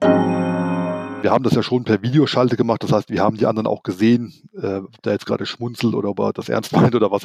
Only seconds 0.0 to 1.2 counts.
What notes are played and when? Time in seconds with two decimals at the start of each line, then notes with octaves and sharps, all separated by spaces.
0.02 G#2 F3 F#3 C4 C#4 D#5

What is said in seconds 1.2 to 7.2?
Wir haben das ja schon per Videoschalte gemacht, das heißt, wir haben die anderen auch gesehen, äh, ob der jetzt gerade schmunzelt oder ob er das ernst meint oder was